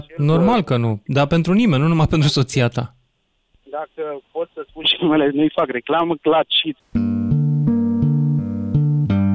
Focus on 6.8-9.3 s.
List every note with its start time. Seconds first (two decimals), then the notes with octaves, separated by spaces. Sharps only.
6.95 G2 A#3
7.31 D3
7.67 G2 A#3
8.02 D3
8.39 G2
8.74 D3
9.09 G2 G3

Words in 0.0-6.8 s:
acel- normal că nu. Dar pentru nimeni, nu numai pentru soția ta. Dacă pot să spun și numele, nu-i fac reclamă, Clacit